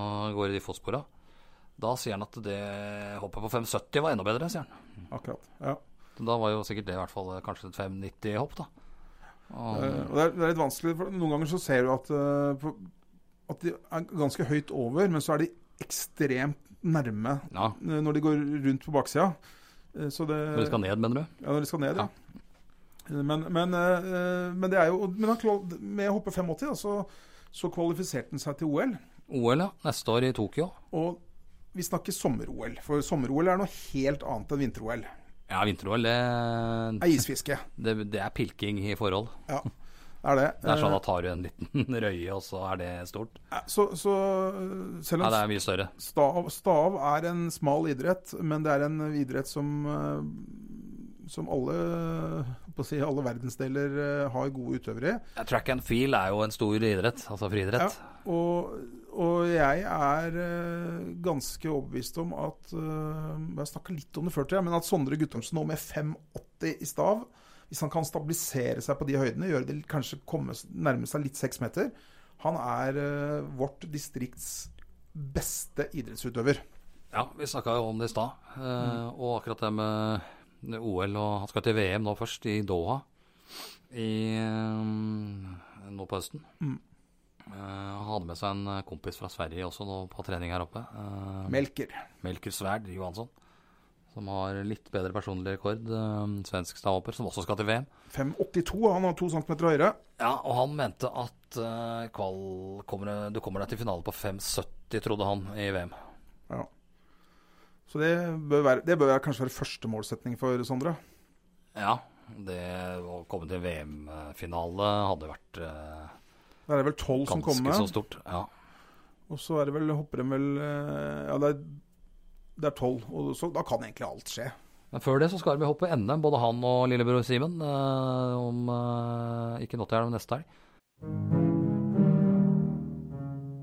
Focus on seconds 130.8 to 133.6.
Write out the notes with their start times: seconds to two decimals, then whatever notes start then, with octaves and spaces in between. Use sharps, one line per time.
131.02 G#1 G#2 D#3
131.32 C#3 E3
131.61 E3 G#3
131.92 D#3 G3
132.22 D#2 C#3
133.11 C#3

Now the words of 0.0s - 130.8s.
går i de fotspora. Da sier han at det hoppet på 570 var enda bedre, sier han. Akkurat. ja. Da var jo sikkert det i hvert fall eh, kanskje et 590-hopp, da. Og, Eh, og det er, det er litt vanskelig, for noen ganger så ser du at, eh, at de er ganske høyt over, men så er de ekstremt nærme ja, når de går rundt på baksida. Så det, Når de skal ned, mener du? Ja, når de skal ned, ja. Men, men, eh, men det er jo Men han, med å hoppe 580, da, så, så kvalifiserte han seg til OL. OL, ja. Neste år i Tokyo. Og vi snakker sommer-OL, for sommer-OL er noe helt annet enn vinter-OL. Ja, vinter-OL, det, er isfiske. det, det er pilking i forhold. Ja, er det. Det er sånn Eh, da tar du en liten røye, og så er det stort. Så, så selv Ja, det er mye større. stav, stav er en smal idrett, men det er en idrett som eh, som alle, si, alle verdensdeler eh, har gode utøvere i. Track and field er jo en stor idrett, altså friidrett. Ja, og, og jeg er eh, ganske overbevist om at uh, Jeg snakka litt om det før, men at Sondre Guttormsen nå med 5,80 i stav Hvis han kan stabilisere seg på de høydene, gjøre det kanskje komme, nærme seg litt seks meter Han er eh, vårt distrikts beste idrettsutøver. Ja, vi snakka jo om det i stad. Mm. Og akkurat det med OL og Han skal til VM nå først, i Doha. I, eh, nå på høsten. Mm. Eh, Han hadde med seg en kompis fra Sverige også nå på trening her oppe. eh, Melker. Melker Sverd Johansson. Som har litt bedre personlig rekord. Svensk stavhopper, som også skal til VM. 5,82. Han har to centimeter høyere. Ja, og han mente at kval kommer, du kommer deg til finale på 5,70, trodde han, i VM. Ja. Så det bør, være, det bør være, kanskje være første målsetning for Sondre. Ja, det å komme til VM-finale hadde vært eh, Det er vel tolv som ganske så stort. Ja. Og så er det vel, hopper de vel eh, Ja, det er, tolv. Og så, da kan egentlig alt skje. Men før det så skal vi hoppe NM, både han og lillebror Simen, eh, om eh, ikke nå til helg, men neste helg,